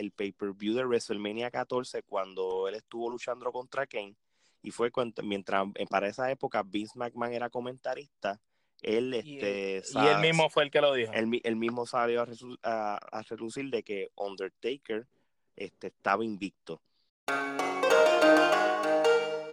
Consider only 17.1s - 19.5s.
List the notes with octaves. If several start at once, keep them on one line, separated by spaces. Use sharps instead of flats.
C#3
F#3
C5
G#3 A#4
F4
D#3 D#4
F4
G#3 F#4
D#3
A#4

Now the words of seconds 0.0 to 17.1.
el pay-per-view de WrestleMania 14 cuando él estuvo luchando contra Kane y fue cuando, mientras eh, para esa época Vince McMahon era comentarista él este y, él mismo fue el que lo dijo. él, mismo salió a, a, relucir de que Undertaker este, estaba invicto